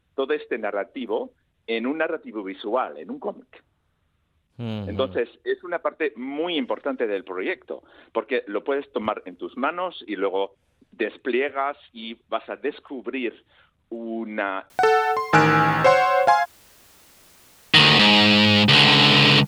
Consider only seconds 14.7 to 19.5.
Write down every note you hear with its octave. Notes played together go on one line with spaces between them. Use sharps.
A4 F#5
C6
A1 D#3 G#5 E6 F#6 D7
C5 C#5 F#5 C6
F5 G#5 C6
D2 D#3
G#2
C#2 D3